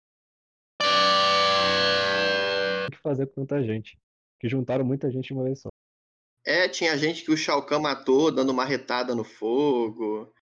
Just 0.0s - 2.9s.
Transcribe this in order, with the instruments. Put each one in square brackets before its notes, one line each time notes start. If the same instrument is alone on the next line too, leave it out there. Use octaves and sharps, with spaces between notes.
[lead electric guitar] B4 D5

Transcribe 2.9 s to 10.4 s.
que fazer com tanta gente. Que juntaram muita gente em uma vez só. É, tinha gente que o Shao Kahn matou, dando uma retada no fogo.